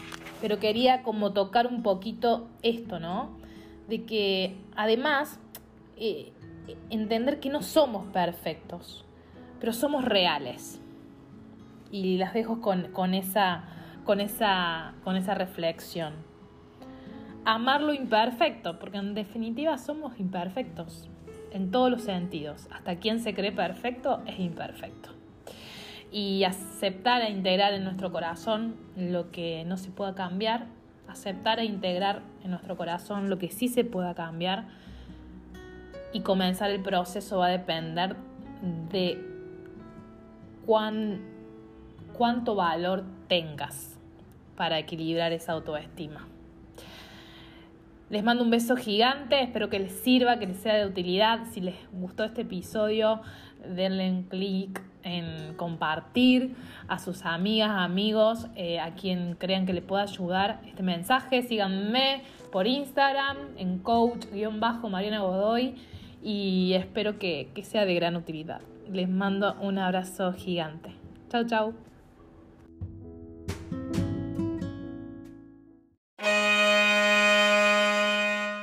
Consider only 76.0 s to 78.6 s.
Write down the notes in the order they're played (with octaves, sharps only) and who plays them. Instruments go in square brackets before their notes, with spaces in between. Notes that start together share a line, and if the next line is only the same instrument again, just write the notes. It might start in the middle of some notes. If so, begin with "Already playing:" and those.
[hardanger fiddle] G#3 D#5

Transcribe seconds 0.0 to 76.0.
pero quería como tocar un poquito esto, ¿no? De que además eh, entender que no somos perfectos, pero somos reales. Y las dejo con, con, esa, con, esa, con esa reflexión. Amar lo imperfecto, porque en definitiva somos imperfectos en todos los sentidos. Hasta quien se cree perfecto es imperfecto y aceptar e integrar en nuestro corazón lo que no se pueda cambiar, aceptar e integrar en nuestro corazón lo que sí se pueda cambiar y comenzar el proceso va a depender de cuán, cuánto valor tengas para equilibrar esa autoestima. Les mando un beso gigante, espero que les sirva, que les sea de utilidad. Si les gustó este episodio, denle un clic en compartir a sus amigas, amigos, eh, a quien crean que le pueda ayudar este mensaje. Síganme por Instagram en coach-mariana Godoy y espero que, que sea de gran utilidad. Les mando un abrazo gigante. Chao, chao.